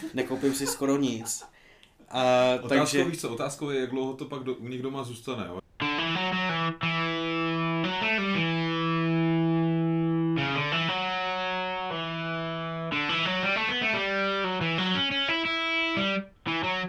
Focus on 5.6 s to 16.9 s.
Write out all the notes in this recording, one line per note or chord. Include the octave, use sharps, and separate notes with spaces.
D3
E3
F#3
F#3
E3
E3
F#3
A3
G3
E3
C#3
D3
E3
F#3
E3
D3
E3
F#3
G3
A3
B3
A3
G3
F#3
E3
F#3
C#4
C#4
E4
E4
G3
E3
F#3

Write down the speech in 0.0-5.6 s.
nekoupím si skoro nic. A, otázkou, takže... víš co, otázkou je, jak dlouho to pak do, u nich doma zůstane, jo?